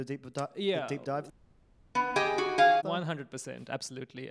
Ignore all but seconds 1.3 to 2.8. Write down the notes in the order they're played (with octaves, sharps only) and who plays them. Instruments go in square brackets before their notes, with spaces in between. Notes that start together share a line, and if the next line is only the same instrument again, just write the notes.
[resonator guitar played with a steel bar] B3
G4 G#4 D#5 G5
F#4
G#4 F5